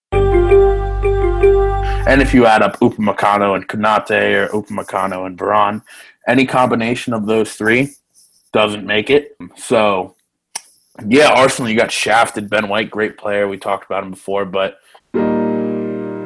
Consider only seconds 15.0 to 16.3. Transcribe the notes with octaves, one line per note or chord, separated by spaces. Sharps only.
A#2 G3 A#3 D#4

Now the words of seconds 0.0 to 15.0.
And if you add up Upamecano and Konate or Upamecano and Varane, any combination of those three doesn't make it. So yeah, Arsenal, you got shafted. Ben White, great player. We talked about him before, but